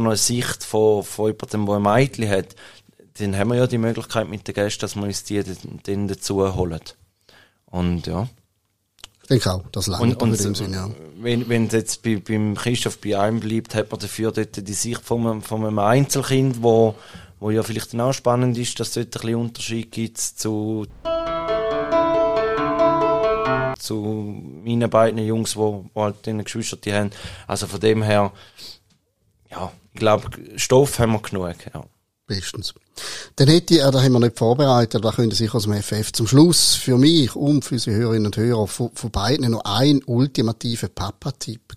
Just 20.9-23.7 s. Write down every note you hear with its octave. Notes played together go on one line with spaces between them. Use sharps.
E4
E3
A3
D3
E4
A4
A3
D3
E4
A4
A3
C3